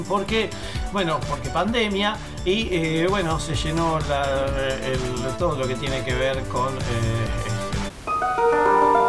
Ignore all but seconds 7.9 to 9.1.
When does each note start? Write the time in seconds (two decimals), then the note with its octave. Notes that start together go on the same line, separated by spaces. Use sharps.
8.07 D#6
8.22 F#5
8.38 A#4
8.52 D4
8.65 G3
8.82 D4
8.95 F5